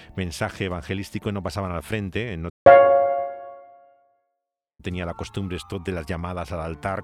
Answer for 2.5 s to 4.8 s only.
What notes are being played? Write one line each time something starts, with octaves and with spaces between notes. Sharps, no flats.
C#5 F5